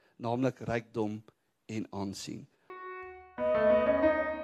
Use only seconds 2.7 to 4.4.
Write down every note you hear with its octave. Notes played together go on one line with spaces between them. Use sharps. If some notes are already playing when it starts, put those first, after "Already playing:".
Already playing: F#4
B3 D#5
A3
B3
C#4
D#4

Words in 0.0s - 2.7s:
naamlik rykdom en aansien.